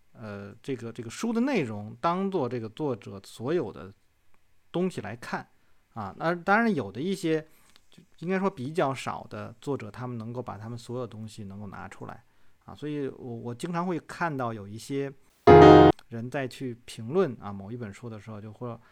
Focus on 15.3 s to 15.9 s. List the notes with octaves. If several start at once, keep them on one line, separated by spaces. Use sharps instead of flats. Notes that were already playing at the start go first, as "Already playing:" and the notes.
F1 F2 D#3 F4 G#4
D#4 F#4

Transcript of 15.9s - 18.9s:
人在去评论啊某一本书的时候，就会